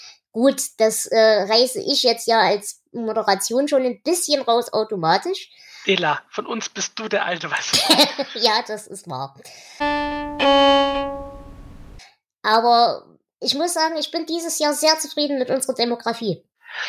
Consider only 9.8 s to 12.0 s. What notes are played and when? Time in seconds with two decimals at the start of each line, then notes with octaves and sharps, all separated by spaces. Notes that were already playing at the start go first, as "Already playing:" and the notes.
Already playing: D4
10.39 C#4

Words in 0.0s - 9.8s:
Gut, das äh, reiße ich jetzt ja als Moderation schon ein bisschen raus automatisch. Ela, von uns bist du der alte was. ja, das ist wahr.